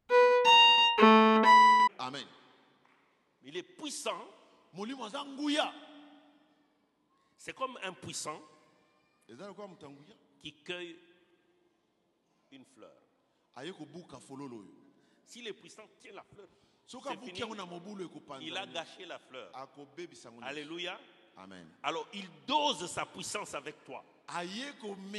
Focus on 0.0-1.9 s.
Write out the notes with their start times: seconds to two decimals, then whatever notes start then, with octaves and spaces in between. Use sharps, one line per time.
0.10 B4
0.45 A#5
0.98 A3
1.45 B5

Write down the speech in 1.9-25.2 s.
amen Il est puissant. C'est comme un puissant qui cueille une fleur. Si le puissant tient la fleur, fini. il a gâché la fleur. Alléluia. amen Alors il dose sa puissance avec toi.